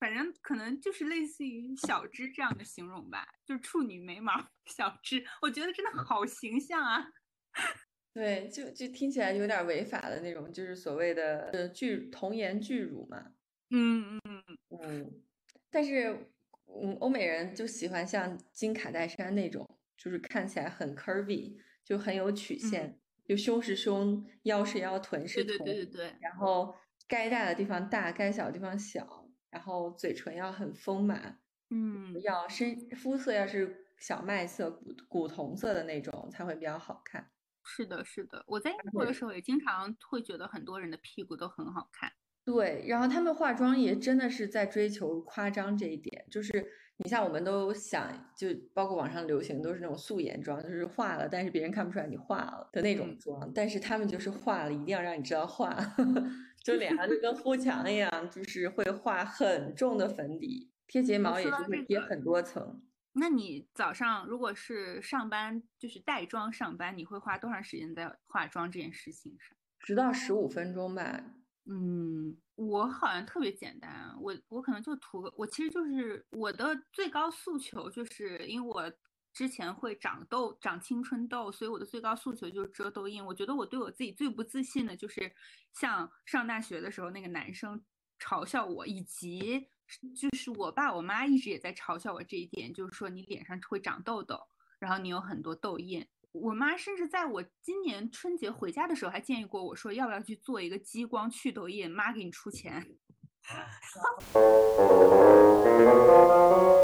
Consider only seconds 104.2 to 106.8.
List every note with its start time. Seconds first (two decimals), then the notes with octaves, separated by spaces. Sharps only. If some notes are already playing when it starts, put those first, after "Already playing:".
104.35 A2
104.78 G2
104.89 F#2
104.99 F#2
105.11 G2
105.21 G#2
105.65 A#2
105.79 A#2
105.86 B2
106.07 F3
106.29 F3
106.51 F#3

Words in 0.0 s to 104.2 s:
反正可能就是类似于小只这样的形容吧，就是处女眉毛小只，我觉得真的好形象啊。对，就就听起来有点违法的那种，就是所谓的呃巨童颜巨乳嘛，嗯嗯嗯，但是 嗯，欧美人就喜欢像金卡戴珊那种，就是看起来很 curvy，就很有曲线，就胸是胸，腰是腰，臀是臀对臀，对对对对，然后 该大的地方大，该小的地方小，然后嘴唇要很丰满，嗯要深肤色要是小麦色、古古铜色的那种才会比较好看。是的，是的，我在英国的时候也经常会觉得很多人的屁股都很好看。对，然后他们化妆也真的是在追求夸张这一点，就是你像我们都想，就包括网上流行都是那种素颜妆，就是化了，但是别人看不出来你化了的那种嗯妆，但是他们就是化了，一定要让你知道化了，就脸上就跟糊墙一样，就是会画很重的粉底，贴睫毛也说是会贴很多层。那你早上如果是上班，就是带妆上班，你会花多长时间在化妆这件事情上？直到十五分钟吧。嗯，我好像特别简单，我我可能就涂个，我其实就是我的最高诉求，就是因为我之前会长痘、长青春痘，所以我的最高诉求就是遮痘印。我觉得我对我自己最不自信的就是像上大学的时候那个男生嘲笑我，以及就是我爸我妈一直也在嘲笑我这一点，就是说你脸上会长痘痘，然后你有很多痘印。我妈甚至在我今年春节回家的时候还建议过我说，要不要去做一个激光去痘印，妈给你出钱。